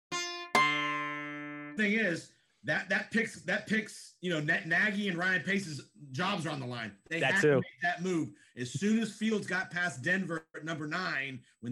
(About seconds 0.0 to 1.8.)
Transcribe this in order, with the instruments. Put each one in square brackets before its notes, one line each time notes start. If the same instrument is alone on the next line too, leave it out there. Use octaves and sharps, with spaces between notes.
[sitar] F4
[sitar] D3 [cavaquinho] C6